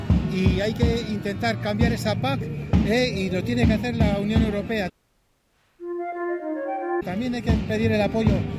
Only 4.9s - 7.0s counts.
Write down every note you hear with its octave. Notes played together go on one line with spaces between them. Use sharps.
F4
F5
F4
D#5
D#4
C#5
G5
F4